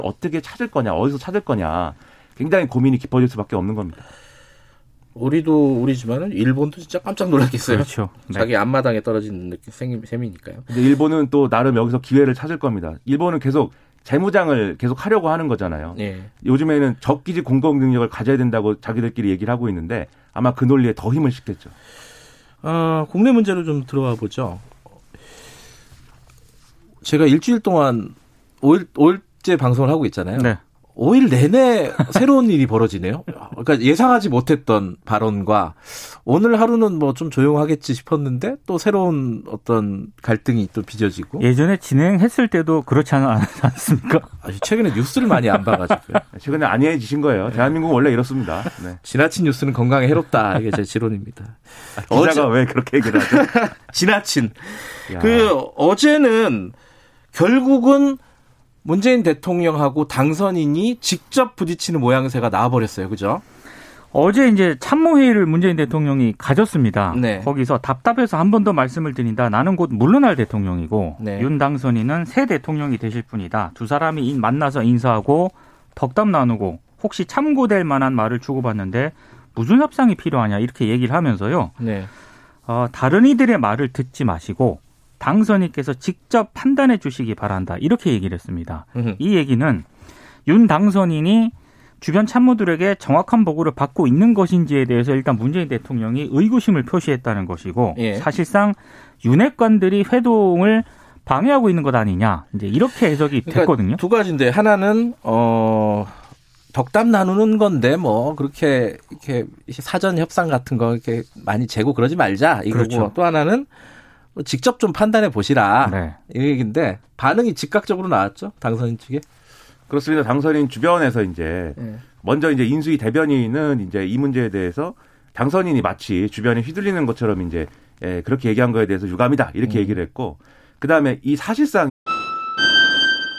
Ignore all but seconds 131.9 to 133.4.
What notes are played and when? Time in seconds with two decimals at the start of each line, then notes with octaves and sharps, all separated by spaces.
132.07 E6
132.59 G6